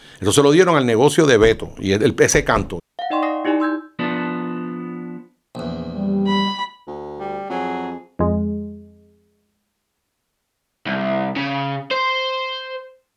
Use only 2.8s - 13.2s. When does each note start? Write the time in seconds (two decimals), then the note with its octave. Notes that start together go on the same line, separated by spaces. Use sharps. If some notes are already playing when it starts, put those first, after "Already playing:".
2.99 F5 F#5
3.10 D#4 D5 D#5 G5 C6 C#6
3.22 D5 G#5 D#6 A#6 C7
3.45 D#4 E4 G4 D5 G#5
3.60 C6 E6 G6 G#6
3.99 F3 B3 D4
5.55 A#1 E2
5.95 G3
6.27 B5
6.87 D2
7.19 G3
7.49 F2 F#3 G#4
8.19 F2 G#3
10.86 C2
11.36 C#3
11.91 C5